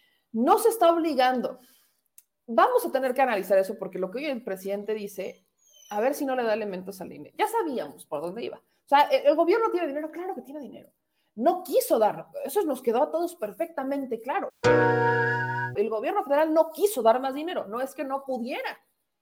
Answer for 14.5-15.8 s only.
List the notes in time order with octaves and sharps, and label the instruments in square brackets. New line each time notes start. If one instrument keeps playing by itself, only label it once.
[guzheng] B2 [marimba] D#4 B4 D5 [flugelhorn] A#4 [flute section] A#5 F#6 G#6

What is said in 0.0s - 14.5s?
No se está obligando. Vamos a tener que analizar eso porque lo que hoy el presidente dice, a ver si no le da elementos al INE. Ya sabíamos por dónde iba. O sea, el, el gobierno tiene dinero, claro que tiene dinero. No quiso dar, eso nos quedó a todos perfectamente claro.